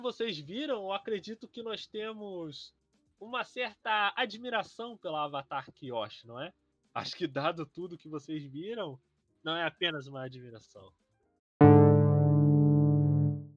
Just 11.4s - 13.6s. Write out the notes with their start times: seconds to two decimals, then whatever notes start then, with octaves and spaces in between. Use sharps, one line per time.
11.61 G#2 D3